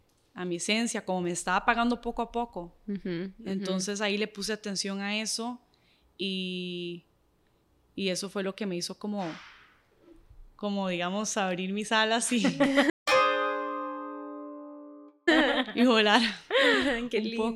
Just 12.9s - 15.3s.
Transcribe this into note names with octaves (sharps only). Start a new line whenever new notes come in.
D4 G#4 A4 C5